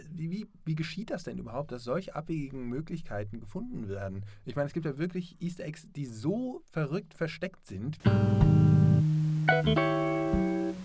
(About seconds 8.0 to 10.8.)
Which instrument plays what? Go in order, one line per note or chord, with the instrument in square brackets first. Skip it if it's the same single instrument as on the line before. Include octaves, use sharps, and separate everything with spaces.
[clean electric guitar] B1 G#2 G3
[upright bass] D#3
[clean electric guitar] B4 E5 F#5
D#2 A3
E4 G4 C#5
[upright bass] F#3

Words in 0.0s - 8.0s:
wie, wie, wie geschieht das denn überhaupt, dass solche abwegigen Möglichkeiten gefunden werden? Ich meine, es gibt ja wirklich Easter Eggs, die so verrückt versteckt sind.